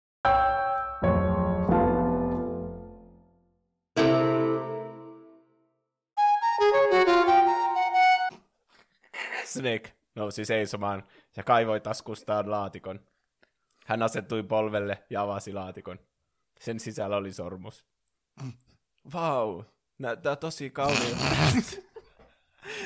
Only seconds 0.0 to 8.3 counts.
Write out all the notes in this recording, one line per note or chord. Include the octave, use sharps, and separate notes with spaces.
C#5 G5 E6 G6
D1 F2 C#5
F1 B3 F4 A5
C3 A3 E4 A#4
G#5
A#5
G#4
C#5
F#4
F4
G5
A#5
F#5
F#5